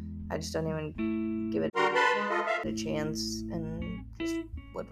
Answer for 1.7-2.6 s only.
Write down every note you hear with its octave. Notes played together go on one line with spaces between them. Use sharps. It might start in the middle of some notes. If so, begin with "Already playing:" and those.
D3 G3 F#4 A#4 A#5 C6
B4 A5 B5 C6
G#3
F4 A4 D#5
E5 F5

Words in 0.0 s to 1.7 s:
I just don't even give it